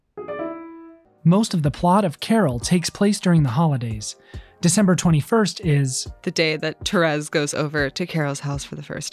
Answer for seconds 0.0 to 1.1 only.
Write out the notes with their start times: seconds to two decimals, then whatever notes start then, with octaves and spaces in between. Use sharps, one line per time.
0.17 G#4
0.28 D5
0.39 E4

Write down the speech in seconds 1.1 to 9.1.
Most of the plot of Carol takes place during the holidays. December 21st is the day that Therese goes over to Carol's house for the first